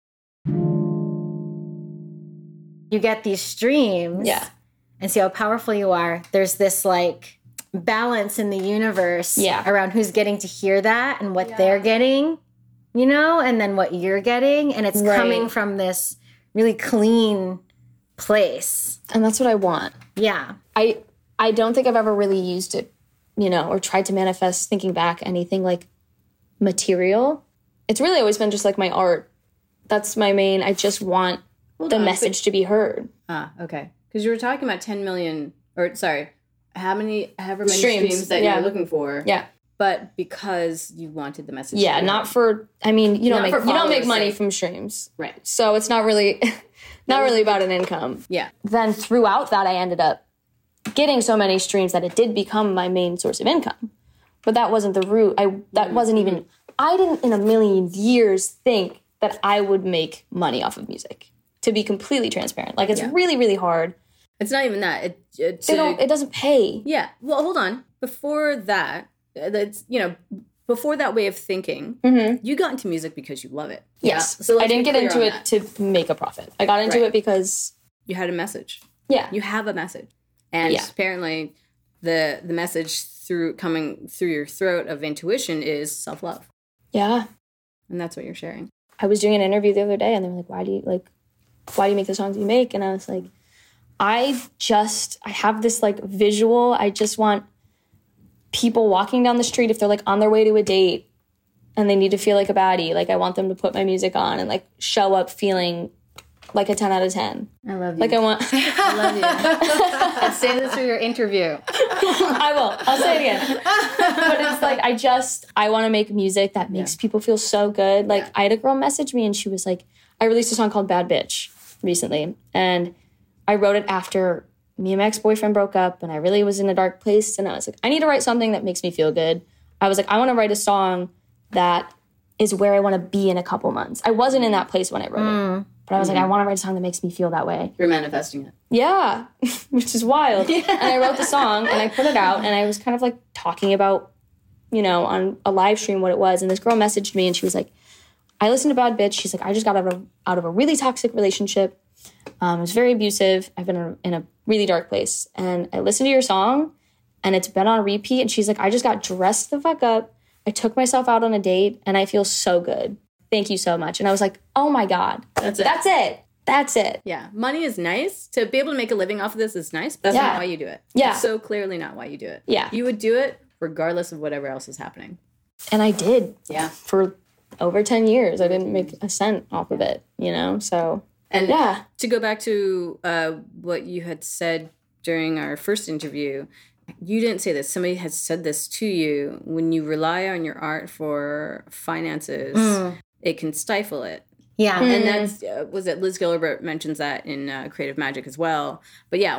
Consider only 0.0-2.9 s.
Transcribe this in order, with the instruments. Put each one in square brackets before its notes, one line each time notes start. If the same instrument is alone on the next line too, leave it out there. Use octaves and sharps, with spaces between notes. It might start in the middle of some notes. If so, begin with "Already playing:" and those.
[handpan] D#3 F3 F#3 G#3 D4 F4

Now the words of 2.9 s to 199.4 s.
you get these streams, Yeah. and see how powerful you are, there's this like balance in the universe Yeah. around who's getting to hear that and what they're getting, you know, and then what you're getting. And it's Right. coming from this really clean place. And that's what I want. Yeah. I I don't think I've ever really used it, you know, or tried to manifest thinking back anything like material. It's really always been just like my art. That's my main. I just want the on, message to be heard. Ah, okay. Because you were talking about 10 million, or sorry, how many, however many Streams, streams, that yeah. you're looking for. Yeah. But because you wanted the message. Yeah, not for I mean, you don't Not make you don't make money from streams. Right. So it's not really not really about an income. Yeah. Then throughout that I ended up getting so many streams that it did become my main source of income. But that wasn't the root. I that mm-hmm. wasn't even I didn't in a million years think that I would make money off of music. To be completely transparent. Like it's really really hard. It's not even that. It, it, It don't it doesn't pay. yeah. Well, hold on. Before that, that's, you know, before that way of thinking, you got into music because you love it. Mm-hmm. Yes. So let's I didn't get into it that. to make a profit. I got into Right. it because You had a message. yeah. You have a message. And Yeah. apparently the the message through coming through your throat of intuition is self-love. yeah. And that's what you're sharing. I was doing an interview the other day and they were like, why do you like, why do you make the songs you make? And I was like, I just, I have this like visual. I just want people walking down the street, if they're like on their way to a date and they need to feel like a baddie, like I want them to put my music on and like show up feeling like a 10 out of 10. I love you. Like I want, I love you. and say this for your interview. I will, I'll say it again. but it's like, I just, I want to make music that makes people feel so good. Like I had a girl message me and she was like, I released a song called Bad Bitch recently. And I wrote it after me and my ex-boyfriend broke up and I really was in a dark place. And I was like, I need to write something that makes me feel good. I was like, I want to write a song that is where I want to be in a couple months. I wasn't in that place when I wrote it. Mm. But I was like, mm-hmm. I want to write a song that makes me feel that way. You're manifesting it. Yeah, which is wild. And I wrote the song and I put it out and I was kind of like talking about, you know, on a live stream what it was. And this girl messaged me and she was like, I listened to Bad Bitch. She's like, I just got out of, out of a really toxic relationship. Um, it was very abusive. I've been in a, in a really dark place. And I listened to your song and it's been on repeat. And she's like, I just got dressed the fuck up. I took myself out on a date and I feel so good. Thank you so much. And I was like, oh my God. That's it. That's it. That's it. Yeah, money is nice. To be able to make a living off of this is nice, but that's Yeah. not why you do it. Yeah. That's so clearly not why you do it. Yeah. You would do it regardless of whatever else is happening. And I did. Yeah. for over 10 years. I didn't make a cent off of it, you know? So, And yeah. to go back to uh, what you had said during our first interview, you didn't say this. Somebody has said this to you. When you rely on your art for finances, it can stifle it. Yeah. And that's uh, was it. Liz Gilbert mentions that in uh, Creative Magic as well. But yeah,